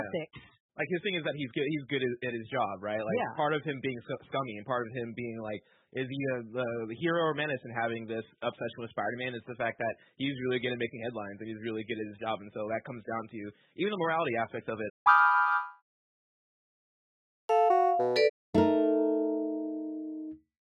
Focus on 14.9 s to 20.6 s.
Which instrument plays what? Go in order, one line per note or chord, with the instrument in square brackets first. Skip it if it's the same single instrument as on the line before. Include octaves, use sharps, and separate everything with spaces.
[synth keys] G#5 B5 D6 D#6 F6 G6
[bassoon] A4 [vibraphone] F5
[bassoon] F#4
B2
[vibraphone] A4 B4 D5
[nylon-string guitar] A3 A#4 [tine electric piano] D#4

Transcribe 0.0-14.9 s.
ethics. Like his thing is that he's good. He's good at, at his job, right? Like Yeah. part of him being sc- scummy, and part of him being like, is he a, uh, the, the hero or menace and having this obsession with Spider-Man? It's the fact that he's really good at making headlines and he's really good at his job, and so that comes down to even the morality aspects of it.